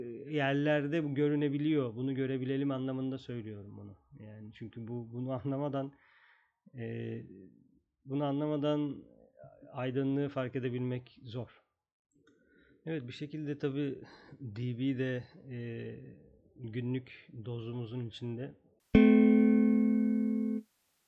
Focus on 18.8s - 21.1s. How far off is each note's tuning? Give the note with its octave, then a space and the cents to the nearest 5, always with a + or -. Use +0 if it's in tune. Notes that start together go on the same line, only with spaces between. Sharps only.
A3 -25 C4 -35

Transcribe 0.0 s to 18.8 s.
yerlerde bu görünebiliyor. Bunu görebilelim anlamında söylüyorum bunu. Yani çünkü bu bunu anlamadan e, bunu anlamadan aydınlığı fark edebilmek zor. Evet bir şekilde tabi DB de e, günlük dozumuzun içinde